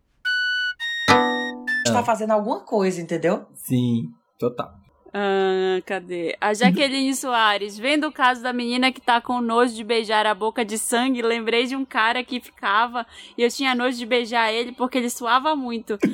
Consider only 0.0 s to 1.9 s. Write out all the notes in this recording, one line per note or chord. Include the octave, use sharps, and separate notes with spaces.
F#6
A#6
B3 D4 E4
A6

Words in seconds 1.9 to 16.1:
estar fazendo alguma coisa, entendeu? Sim, total. Ah, cadê? A Jaqueline Soares. Vendo o caso da menina que tá com nojo de beijar a boca de sangue, lembrei de um cara que ficava e eu tinha nojo de beijar ele porque ele suava muito.